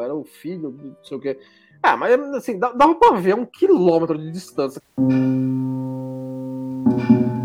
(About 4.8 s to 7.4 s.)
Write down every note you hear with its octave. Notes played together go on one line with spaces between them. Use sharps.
C3
B2
B2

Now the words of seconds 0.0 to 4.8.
era o filho, não sei o quê. Ah, mas assim, dava pra ver um quilômetro de distância